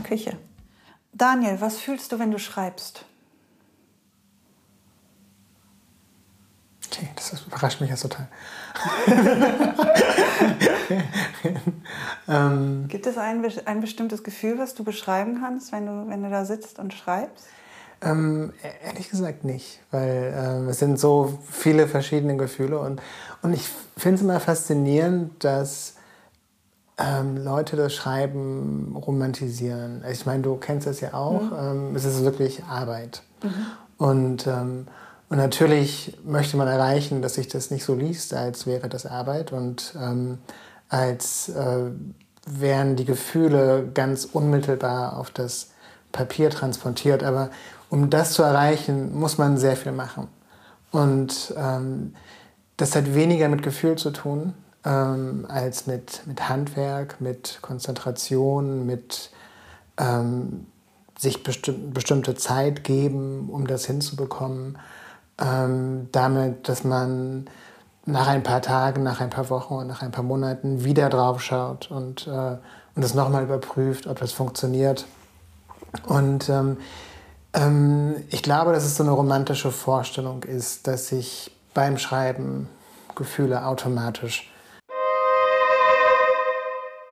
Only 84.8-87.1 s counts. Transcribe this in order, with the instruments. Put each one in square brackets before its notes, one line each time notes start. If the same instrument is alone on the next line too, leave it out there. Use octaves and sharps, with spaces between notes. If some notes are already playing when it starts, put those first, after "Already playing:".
[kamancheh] C5 D#5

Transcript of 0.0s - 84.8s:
Küche. Daniel, was fühlst du, wenn du schreibst? Okay, das überrascht mich jetzt total. ähm, Gibt es ein, ein bestimmtes Gefühl, was du beschreiben kannst, wenn du, wenn du da sitzt und schreibst? Ähm, e-, ehrlich gesagt nicht, weil ähm, es sind so viele verschiedene Gefühle und, und ich finde es immer faszinierend, dass ähm, Leute das Schreiben romantisieren. Ich meine, du kennst das ja auch. Mhm. Ähm, es ist wirklich Arbeit. Mhm. Und ähm, und natürlich möchte man erreichen, dass sich das nicht so liest, als wäre das Arbeit und ähm, als äh, wären die Gefühle ganz unmittelbar auf das Papier transportiert. Aber um das zu erreichen, muss man sehr viel machen. Und ähm, das hat weniger mit Gefühl zu tun ähm, als mit, mit Handwerk, mit Konzentration, mit ähm, sich besti bestimmte Zeit geben, um das hinzubekommen ähm, damit, dass man nach ein paar Tagen, nach ein paar Wochen und nach ein paar Monaten wieder drauf schaut und, äh, und das nochmal überprüft, ob das funktioniert. Und ähm, ähm, ich glaube, dass es so eine romantische Vorstellung ist, dass sich beim Schreiben Gefühle automatisch